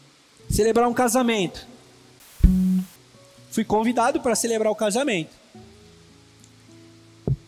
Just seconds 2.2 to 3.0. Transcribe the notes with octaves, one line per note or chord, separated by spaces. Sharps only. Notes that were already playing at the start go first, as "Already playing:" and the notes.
F#3